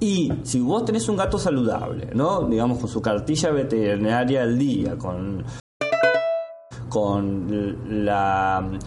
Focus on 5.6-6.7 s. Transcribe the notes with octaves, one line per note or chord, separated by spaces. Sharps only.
D5
E5
B4
E5